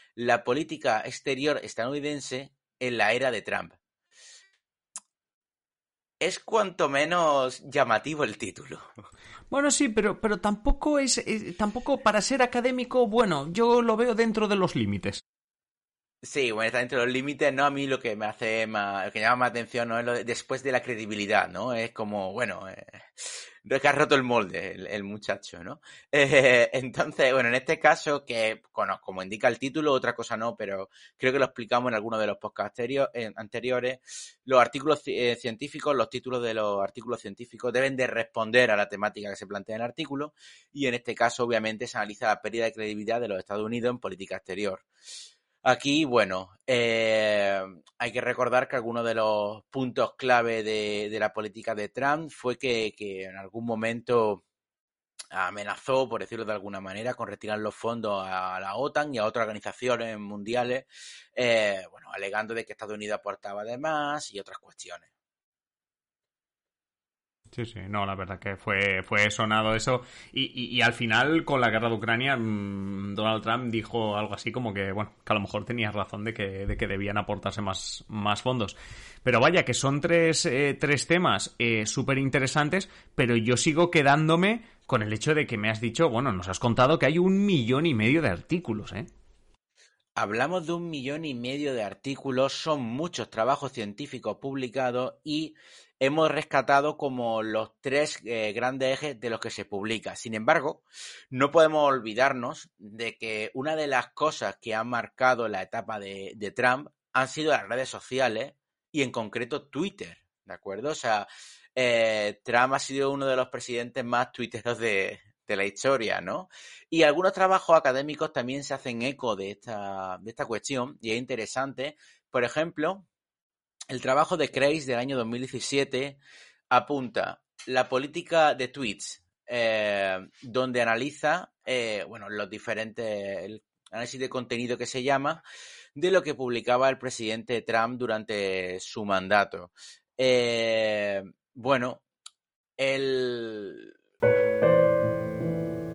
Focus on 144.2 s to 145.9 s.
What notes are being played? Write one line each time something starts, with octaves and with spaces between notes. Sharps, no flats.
A2 B4 C#5
E3 C5 D5
A2
E3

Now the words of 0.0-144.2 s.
la política exterior estadounidense en la era de Trump. Es cuanto menos llamativo el título. Bueno, sí, pero, pero tampoco es, tampoco para ser académico, bueno, yo lo veo dentro de los límites. Sí, bueno, está dentro de los límites, ¿no? A mí lo que me hace más, lo que llama más atención, ¿no? Es lo de, después de la credibilidad, ¿no? Es como, bueno, eh, que ha roto el molde el, muchacho, ¿no? Eh, entonces, bueno, en este caso, que, bueno, como indica el título, otra cosa no, pero creo que lo explicamos en alguno de los podcasts anteriores, los artículos eh, científicos, los títulos de los artículos científicos deben de responder a la temática que se plantea en el artículo, y en este caso, obviamente, se analiza la pérdida de credibilidad de los Estados Unidos en política exterior. Aquí, bueno, eh, hay que recordar que algunos de los puntos clave de, la política de Trump fue que, en algún momento amenazó, por decirlo de alguna manera, con retirar los fondos a la OTAN y a otras organizaciones mundiales, eh, bueno, alegando de que Estados Unidos aportaba de más y otras cuestiones. Sí, sí, no, la verdad que fue, fue sonado eso. Y, y, al final, con la guerra de Ucrania, mm, Donald Trump dijo algo así como que, bueno, que a lo mejor tenías razón de que, de que debían aportarse más, más fondos. Pero vaya, que son tres, eh, tres temas eh, súper interesantes, pero yo sigo quedándome con el hecho de que me has dicho, bueno, nos has contado que hay un millón y medio de artículos, ¿eh? Hablamos de un millón y medio de artículos, son muchos trabajos científicos publicados y hemos rescatado como los tres eh, grandes ejes de los que se publica. Sin embargo, no podemos olvidarnos de que una de las cosas que han marcado la etapa de, Trump han sido las redes sociales y en concreto Twitter, ¿de acuerdo? O sea, eh, Trump ha sido uno de los presidentes más twitteros de, de la historia, ¿no? Y algunos trabajos académicos también se hacen eco de esta, de esta cuestión y es interesante. Por ejemplo, el trabajo de Kreis del año 2017 apunta la política de tweets, eh, donde analiza, eh, bueno, los diferentes, el análisis de contenido que se llama, de lo que publicaba el presidente Trump durante su mandato. Eh, bueno, él